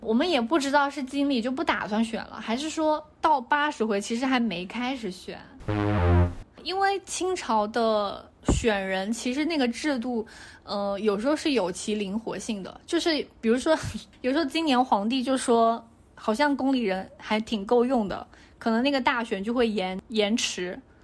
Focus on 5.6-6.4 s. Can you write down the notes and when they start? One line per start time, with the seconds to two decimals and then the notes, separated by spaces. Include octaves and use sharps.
5.68 G#2
5.98 F2